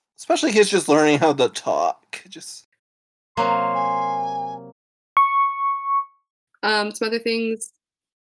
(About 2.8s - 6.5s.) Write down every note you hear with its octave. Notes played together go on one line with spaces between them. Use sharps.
C3 F#3 A#3 C6
G#5
C#6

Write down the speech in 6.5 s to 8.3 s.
Um, some other things.